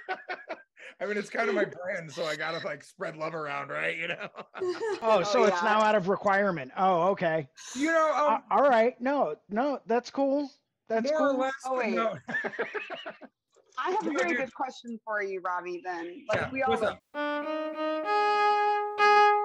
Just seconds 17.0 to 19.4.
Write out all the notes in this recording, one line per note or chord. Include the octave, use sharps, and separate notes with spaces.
D4
D#4
D#4
G#4
G#4